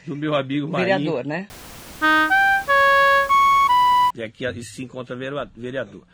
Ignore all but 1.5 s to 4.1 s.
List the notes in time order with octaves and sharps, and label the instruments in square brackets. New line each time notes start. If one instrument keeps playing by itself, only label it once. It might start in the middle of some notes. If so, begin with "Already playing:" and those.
[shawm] D#4
G5
C#5
C#6
B5